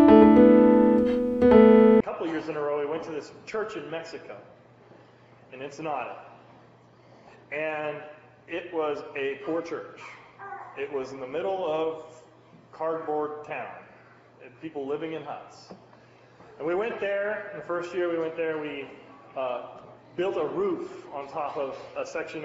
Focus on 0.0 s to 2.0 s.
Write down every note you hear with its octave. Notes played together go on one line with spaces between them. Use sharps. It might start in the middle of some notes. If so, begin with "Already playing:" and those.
Already playing: D4 E4
A3
A3
B3
B3
A3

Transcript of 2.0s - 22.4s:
couple years in a row, we went to this church in Mexico, in Ensenada, and it was a poor church. It was in the middle of cardboard town, people living in huts. And we went there. The first year we went there, we uh, built a roof on top of a section